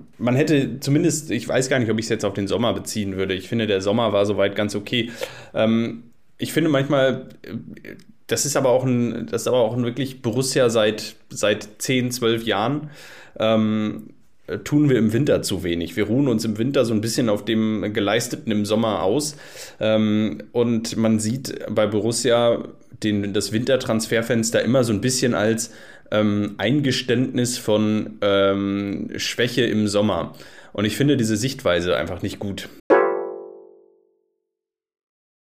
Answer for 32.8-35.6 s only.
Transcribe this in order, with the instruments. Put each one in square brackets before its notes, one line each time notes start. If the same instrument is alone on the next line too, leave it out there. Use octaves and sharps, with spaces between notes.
[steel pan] F4 G4 A4 B4 C#5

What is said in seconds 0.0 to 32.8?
man hätte zumindest, ich weiß gar nicht, ob ich es jetzt auf den Sommer beziehen würde. Ich finde, der Sommer war soweit ganz okay. Ähm, ich finde manchmal, das ist aber auch ein, das ist aber auch ein wirklich Borussia seit, seit 10, 12 Jahren. Ähm, äh, tun wir im Winter zu wenig. Wir ruhen uns im Winter so ein bisschen auf dem Geleisteten im Sommer aus. Ähm, und man sieht bei Borussia den, das Wintertransferfenster immer so ein bisschen als ähm, Eingeständnis von ähm, Schwäche im Sommer. Und ich finde diese Sichtweise einfach nicht gut.